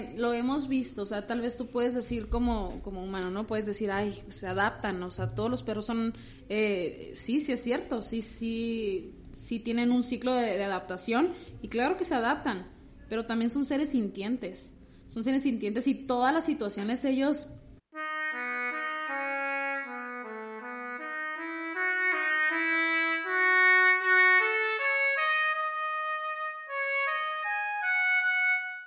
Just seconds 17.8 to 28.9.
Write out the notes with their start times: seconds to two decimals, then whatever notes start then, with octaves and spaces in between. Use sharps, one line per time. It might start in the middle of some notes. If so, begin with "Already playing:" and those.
17.95 D#4
18.34 B3
18.72 D#4
19.09 C#4
19.85 B3
20.24 A3
20.61 B3
20.99 D#4
21.38 E4
21.75 F#4
22.13 D#4
22.51 E4
23.27 F#4
24.02 F#4
24.41 A4
24.79 C#5
25.17 D#5
25.55 D#5
26.69 C#5
27.07 D#5
27.45 G#5
27.83 F#5
28.21 F#5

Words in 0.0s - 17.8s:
lo hemos visto, o sea, tal vez tú puedes decir como, como humano, ¿no? Puedes decir, ay, se adaptan, o sea, todos los perros son, eh, sí, sí es cierto, sí, sí, sí tienen un ciclo de adaptación y claro que se adaptan, pero también son seres sintientes son seres sintientes y todas las situaciones ellos,